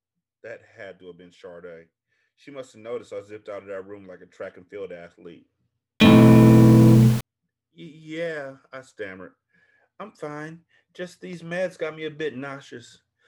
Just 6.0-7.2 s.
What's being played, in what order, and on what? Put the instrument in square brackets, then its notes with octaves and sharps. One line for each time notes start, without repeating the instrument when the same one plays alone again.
[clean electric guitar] B1 G#2 A3 [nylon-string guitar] E3 C4 D#4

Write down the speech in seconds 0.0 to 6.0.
That had to have been Sade. She must have noticed I zipped out of that room like a track and field athlete.